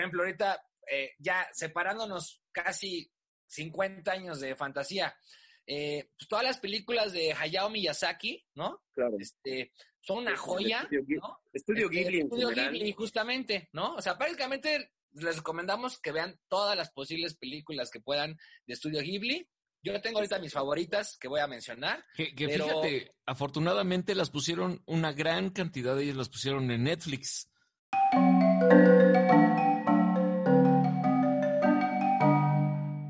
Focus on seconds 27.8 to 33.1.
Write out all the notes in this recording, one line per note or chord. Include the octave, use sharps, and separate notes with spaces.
G5
F#3 C4 F#5
E5
B4
F#3 B3 D4 C5
B4
C5
F#5
E3 A3 D4 F#5
G5
F#3 A3 D4 F#5
C5
D3 F#3 C4 B4
G5
F#5
G3 C4 F#5
D5
D5
G3 B3 D4 F#5
F#5
G5
D3 G3 D4 F#5